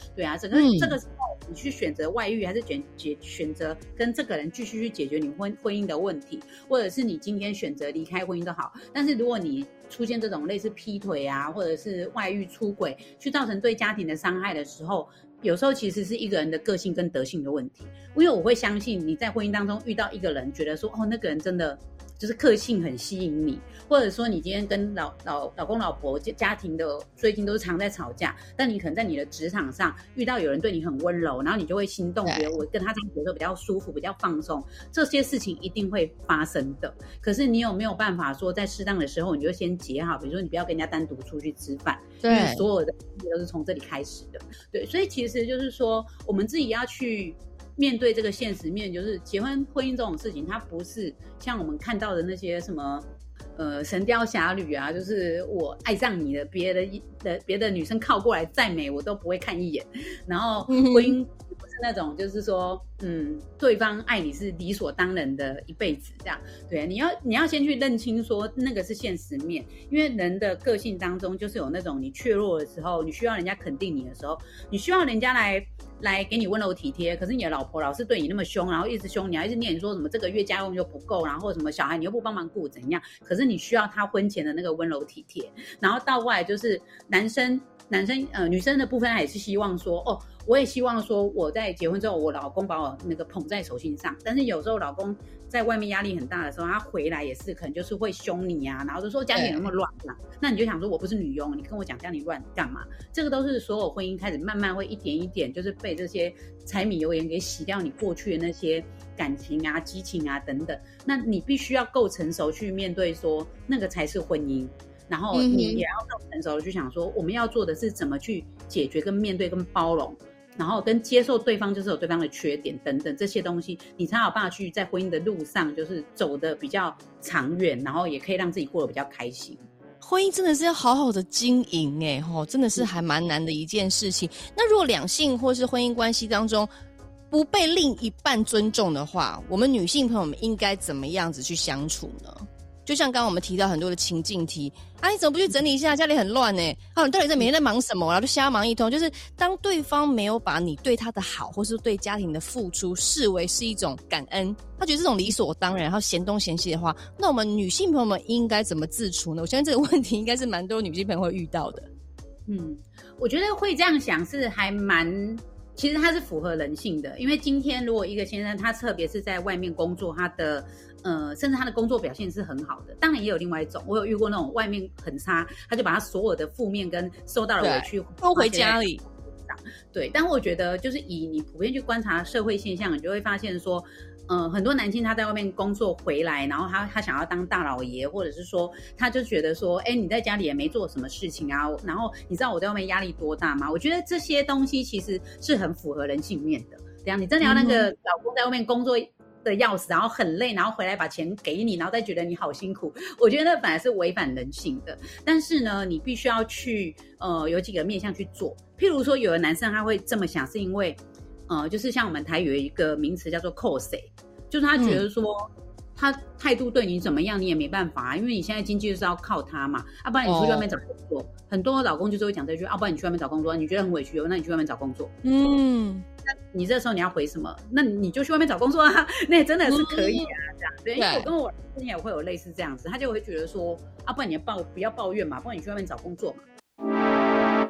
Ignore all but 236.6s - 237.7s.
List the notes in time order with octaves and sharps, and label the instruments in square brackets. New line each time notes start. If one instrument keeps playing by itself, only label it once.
[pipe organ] A3 C#4 D#4 E4 G4